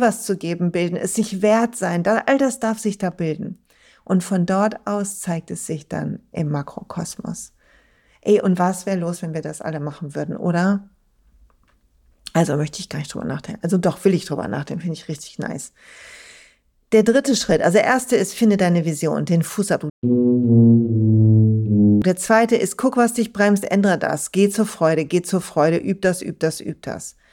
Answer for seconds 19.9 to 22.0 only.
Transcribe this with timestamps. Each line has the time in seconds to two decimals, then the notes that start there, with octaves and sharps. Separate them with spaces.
20.03 B2
20.44 A#2
20.85 A2
21.66 G#2